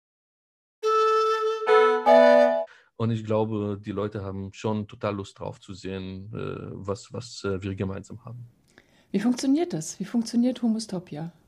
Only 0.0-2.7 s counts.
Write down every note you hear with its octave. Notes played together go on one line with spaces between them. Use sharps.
A4
B3 A4
B3 D5 E5 G#5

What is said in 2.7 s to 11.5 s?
Und ich glaube, die Leute haben schon total Lust drauf zu sehen, äh, was, was wir gemeinsam haben. Wie funktioniert das? Wie funktioniert Homostopia?